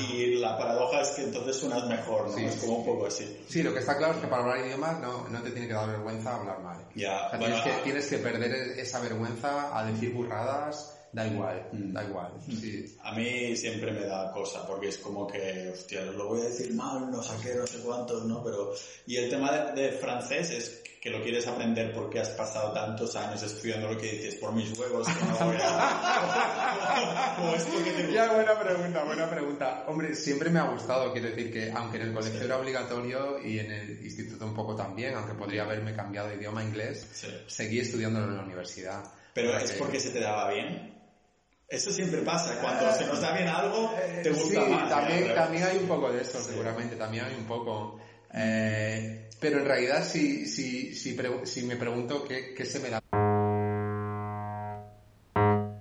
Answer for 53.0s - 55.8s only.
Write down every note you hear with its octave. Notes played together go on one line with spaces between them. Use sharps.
G#2
G#2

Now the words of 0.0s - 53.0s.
y la paradoja es que entonces suenas mejor, ¿no? Sí, es como un poco así. Sí, lo que está claro es que para hablar idiomas no, no te tiene que dar vergüenza hablar mal. Ya, O sea, bueno, tienes, que, tienes que perder esa vergüenza a decir burradas, da igual, Mm. da igual. Sí. A mí siempre me da cosa, porque es como que, hostia, lo voy a decir mal, no sé qué, no sé cuántos, ¿no? Pero, y el tema de, de francés es que lo quieres aprender porque has pasado tantos años estudiando lo que dices, por mis huevos, que no voy a... o es porque te Ya, buena pregunta, buena pregunta. Hombre, siempre me ha gustado, quiero decir que aunque en el colegio era obligatorio y en el instituto un poco también, aunque podría haberme cambiado de idioma a inglés, Sí. seguí estudiándolo en la universidad. Pero es que- porque se te daba bien. Eso siempre pasa, cuando se nos da bien algo, te gusta sí, más. También, también hay un poco de eso, seguramente, también hay un poco. Eh, pero en realidad, si, si, si, si me pregunto qué, qué se me da